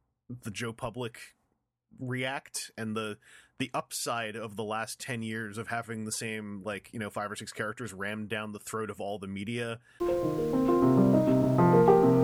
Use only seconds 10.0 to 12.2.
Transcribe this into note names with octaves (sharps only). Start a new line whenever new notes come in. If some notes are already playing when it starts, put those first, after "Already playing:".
Already playing: F4
C5
D#3
A#3
C4
F4
C3
G3
D#4
C3
C3
F3
A#3
G4
C3